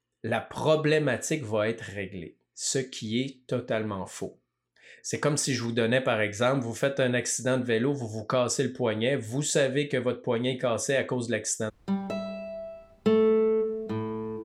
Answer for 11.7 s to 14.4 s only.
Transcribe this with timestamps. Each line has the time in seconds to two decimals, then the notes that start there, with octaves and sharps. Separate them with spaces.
11.88 G3
12.10 E5
13.06 A3
13.89 A2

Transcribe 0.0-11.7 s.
la problématique va être réglée, ce qui est totalement faux. C'est comme si je vous donnais, par exemple, vous faites un accident de vélo, vous vous cassez le poignet, vous savez que votre poignet est cassé à cause de l'accident